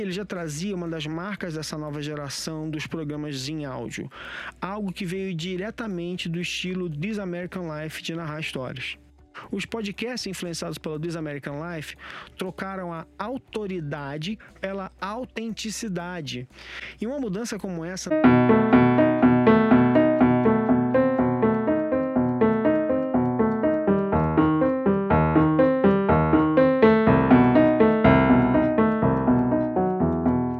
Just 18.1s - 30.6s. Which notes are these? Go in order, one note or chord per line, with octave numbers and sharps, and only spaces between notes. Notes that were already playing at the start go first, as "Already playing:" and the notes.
Already playing: D#4
B2
A3
B2
D#4
B2
A3
B2
D#4
B2
A3
B2
C4
B2
A3
D#4
C4
B2
A3
D#4
C4
B2
A3
D#4
G3
D#2
D#3
C4
G3
D#2
D#3
C4
G3
D#2
D#3
C4
A3
C2
B2
D#4
A3
C2
B2
D#4
A3
C2
B2
D#4
F#3
E2
B2